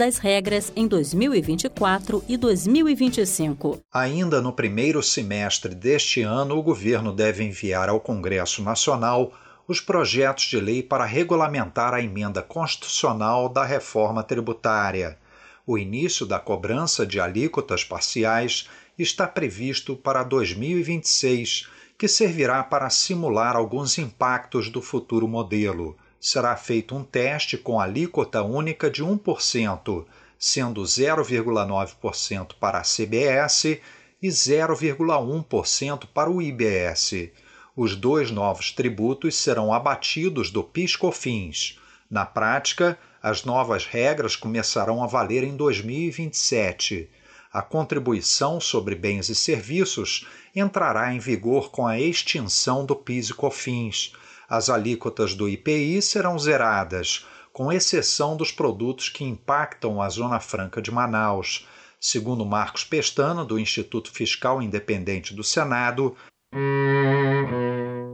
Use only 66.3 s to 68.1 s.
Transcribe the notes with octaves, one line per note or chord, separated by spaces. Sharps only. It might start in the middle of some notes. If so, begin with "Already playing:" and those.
C#3
B2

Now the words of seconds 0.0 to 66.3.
das regras em 2024 e 2025. Ainda no primeiro semestre deste ano, o governo deve enviar ao Congresso Nacional os projetos de lei para regulamentar a emenda constitucional da reforma tributária. O início da cobrança de alíquotas parciais está previsto para 2026 que servirá para simular alguns impactos do futuro modelo. Será feito um teste com alíquota única de 1%, sendo 0,9% para a CBS e 0,1% para o IBS. Os dois novos tributos serão abatidos do PIS/COFINS. Na prática, as novas regras começarão a valer em 2027 a contribuição sobre bens e serviços entrará em vigor com a extinção do PIS e COFINS. As alíquotas do IPI serão zeradas, com exceção dos produtos que impactam a Zona Franca de Manaus. Segundo Marcos Pestana, do Instituto Fiscal Independente do Senado,